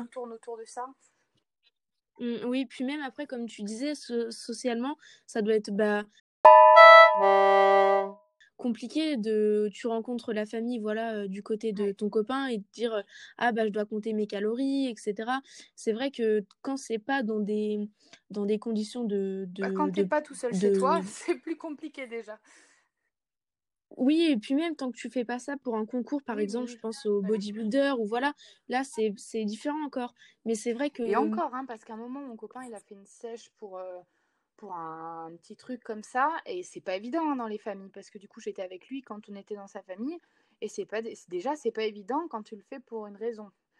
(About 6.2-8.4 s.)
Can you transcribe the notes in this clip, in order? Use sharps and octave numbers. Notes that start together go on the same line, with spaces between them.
D#5 A5 B5
E5
G3